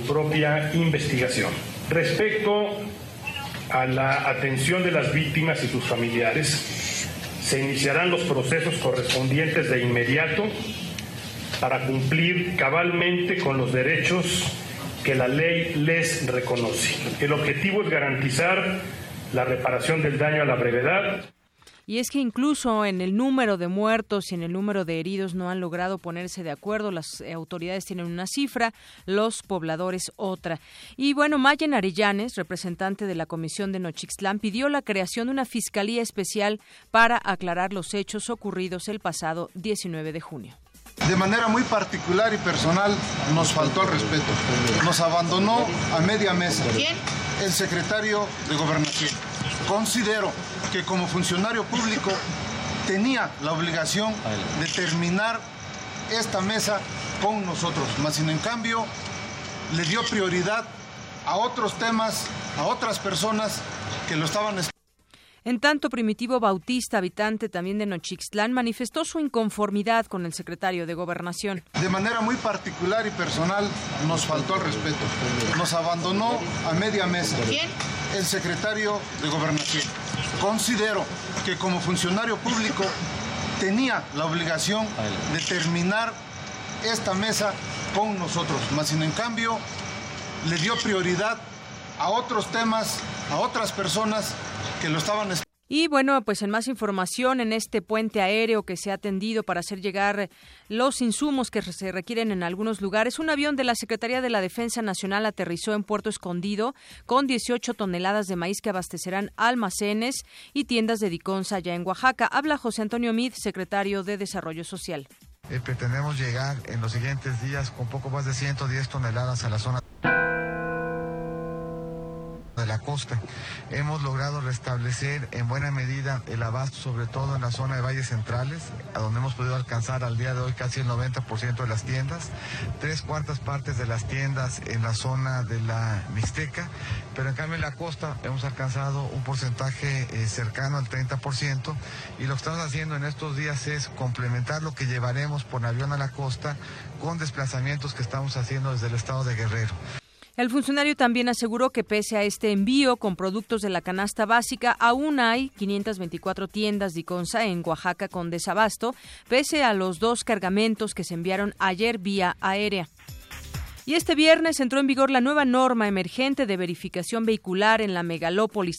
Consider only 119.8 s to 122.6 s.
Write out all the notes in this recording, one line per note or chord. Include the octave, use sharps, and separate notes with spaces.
E3 A#3 C4 B4 G5